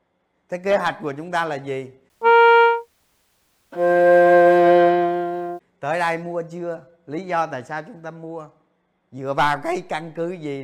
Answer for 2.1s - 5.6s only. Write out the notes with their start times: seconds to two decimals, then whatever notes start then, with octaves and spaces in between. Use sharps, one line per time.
2.24 A#4
3.77 F3 C5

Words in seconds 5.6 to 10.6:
Tới đây mua chưa? Lý do tại sao chúng ta mua? Dựa vào cái căn cứ gì?